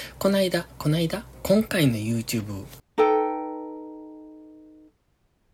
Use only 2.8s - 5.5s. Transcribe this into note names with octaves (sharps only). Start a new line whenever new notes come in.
D#4 A4 B4 G5